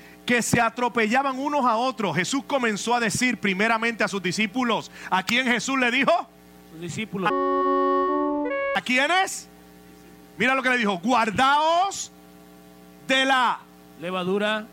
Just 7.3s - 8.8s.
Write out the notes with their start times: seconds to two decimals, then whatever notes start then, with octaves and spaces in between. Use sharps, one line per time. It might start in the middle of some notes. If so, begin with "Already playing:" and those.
Already playing: C#4 F#4
7.65 C#4
8.08 D4
8.45 B4
8.50 C#5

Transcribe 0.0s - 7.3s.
que se atropellaban unos a otros, Jesús comenzó a decir primeramente a sus discípulos, ¿a quién Jesús le dijo? Sus discípulos.